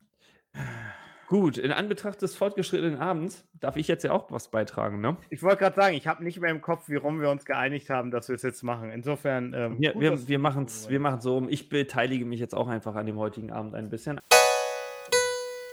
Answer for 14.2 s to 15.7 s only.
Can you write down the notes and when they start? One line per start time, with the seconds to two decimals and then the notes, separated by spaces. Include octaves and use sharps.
14.31 B4 C#5 D#5 F#5 G#5 A5
15.13 B4